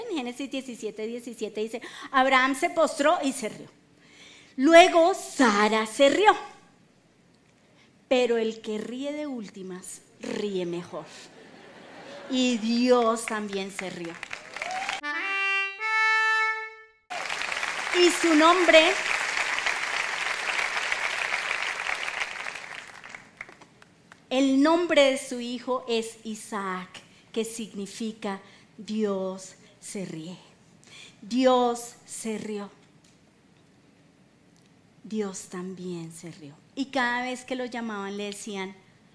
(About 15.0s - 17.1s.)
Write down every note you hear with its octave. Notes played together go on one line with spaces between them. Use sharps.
D4
E4
G4
A4